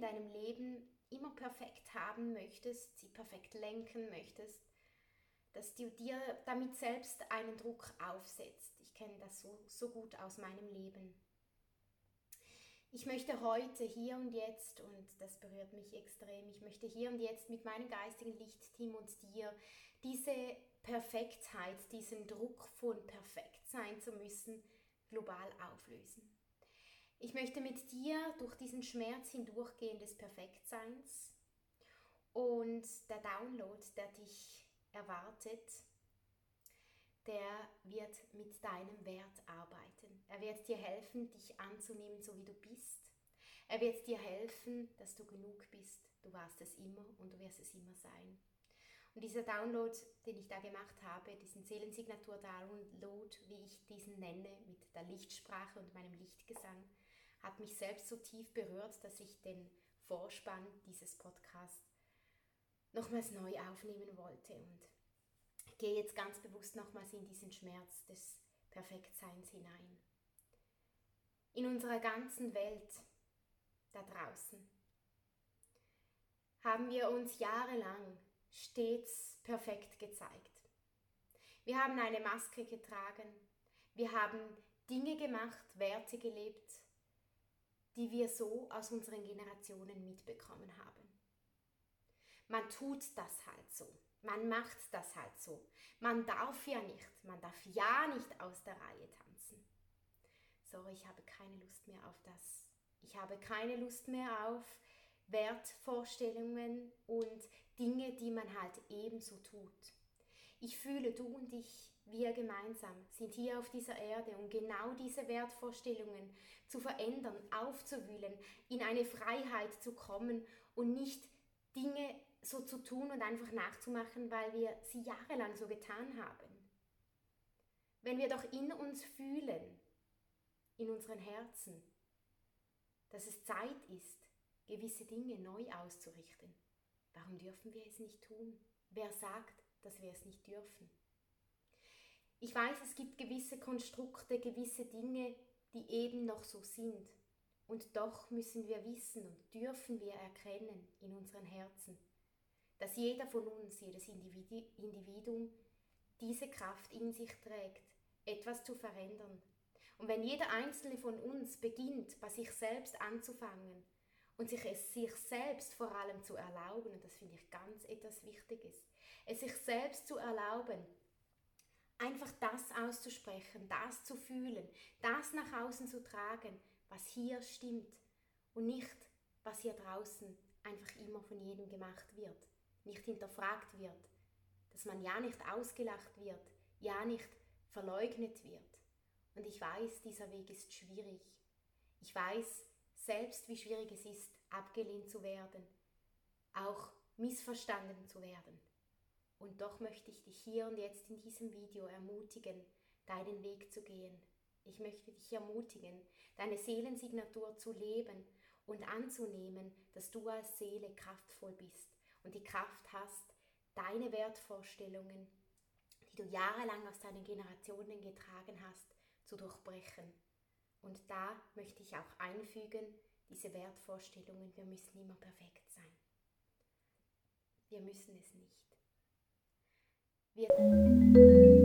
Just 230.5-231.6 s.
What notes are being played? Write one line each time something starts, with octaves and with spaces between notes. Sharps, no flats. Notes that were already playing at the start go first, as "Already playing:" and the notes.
Already playing: C#5
G#3
E2
B3
G#3
E2 B4
F#3
B4
C#4